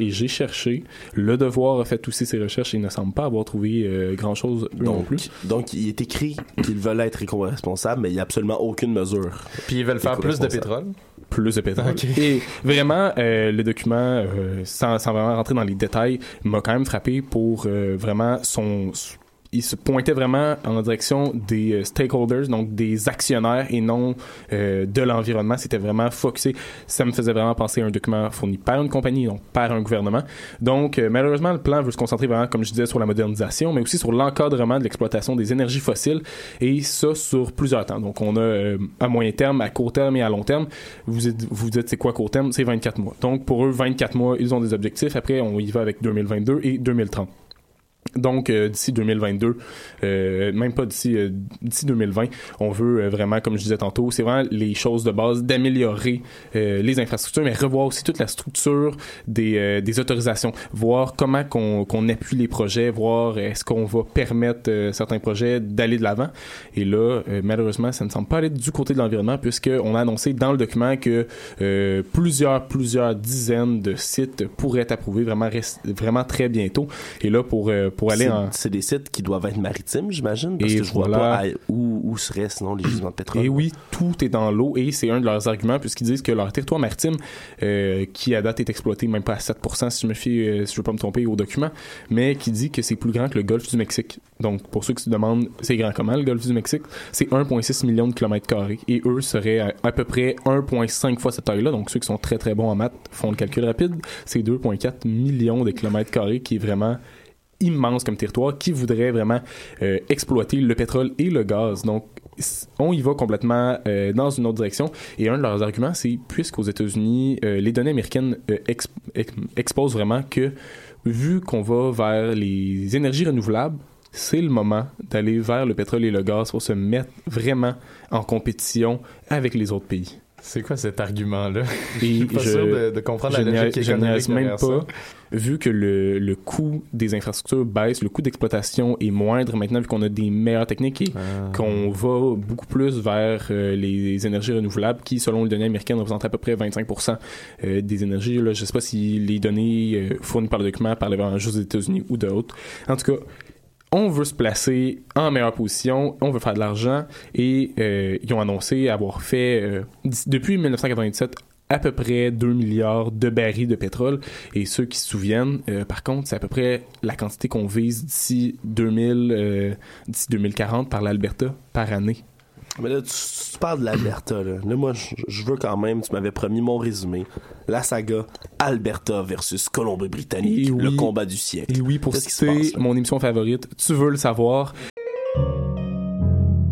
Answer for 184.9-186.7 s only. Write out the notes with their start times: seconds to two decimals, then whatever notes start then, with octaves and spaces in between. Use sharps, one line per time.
184.97 A#4
185.06 B4
185.16 C5
185.25 C#5
185.35 D2 C#3 F#3 D5
185.77 D#5
186.19 F2 C3 E3 G3